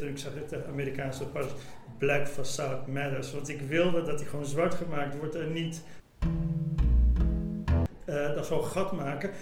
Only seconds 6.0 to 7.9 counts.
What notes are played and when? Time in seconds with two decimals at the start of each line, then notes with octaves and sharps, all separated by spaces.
6.22 D3 E3
6.78 A#1 G#3
7.16 E3 G#3
7.68 E2 D#3